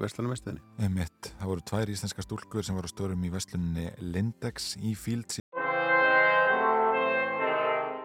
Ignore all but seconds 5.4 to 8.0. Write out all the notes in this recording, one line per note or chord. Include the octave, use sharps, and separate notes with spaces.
C#3 E3 C4 C5
C#3 E3 G#3 C4
C3 F#3 A3 C4
A2 E3 C4 C5
C3 D#3 G#3 C4 A4